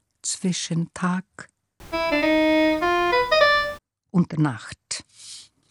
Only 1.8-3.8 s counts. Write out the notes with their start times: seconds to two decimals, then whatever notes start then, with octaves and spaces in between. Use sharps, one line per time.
1.93 E4
2.12 D4
2.22 D#4
2.82 F4
3.12 B4
3.32 D#5
3.41 D5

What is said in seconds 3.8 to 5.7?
und Nacht.